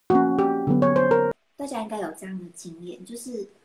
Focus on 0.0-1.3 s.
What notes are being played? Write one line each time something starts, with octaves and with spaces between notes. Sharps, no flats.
F3 A#3 C#4 F#4
G4
D3 F#3 B3
C#5
C5
A#4